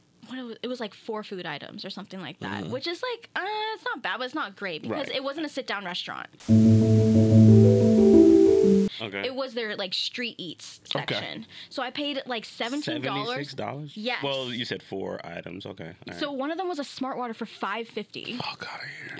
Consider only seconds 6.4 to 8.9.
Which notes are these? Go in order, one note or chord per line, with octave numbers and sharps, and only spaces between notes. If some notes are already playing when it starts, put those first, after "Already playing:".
A2
A2
A3
A3
A2
A2
G4
B4
A3
G4
E4
G4
A4
G3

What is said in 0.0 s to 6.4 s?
What it was, it was like four food items or something like that, which is like uh, it's not bad, but it's not great because Right. it wasn't a sit down restaurant.